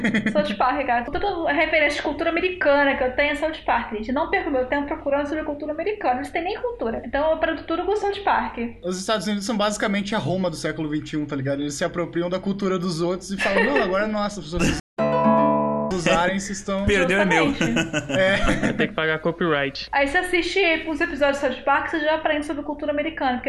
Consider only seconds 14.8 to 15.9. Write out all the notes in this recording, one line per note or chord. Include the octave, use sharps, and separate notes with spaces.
D2 E5
B4
A3 C#4
D4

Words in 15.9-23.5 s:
usarem, vocês estão... Perdeu é meu. É, Tem que pagar copyright. Aí você assiste os episódios do South Park, você já aprende sobre cultura americana, porque